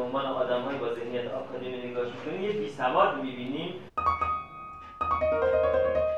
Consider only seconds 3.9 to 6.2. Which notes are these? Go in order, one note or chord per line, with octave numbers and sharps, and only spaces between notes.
D#6
C#6
D#6
D#6
C#6
D#5
A#4
C5
D#5
C#5
C5
C#5
D#5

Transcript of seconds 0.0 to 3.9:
عنوان آدم های با ذهنیت آکادمی نگاه می‌کنیم یه بیسواد می‌بینیم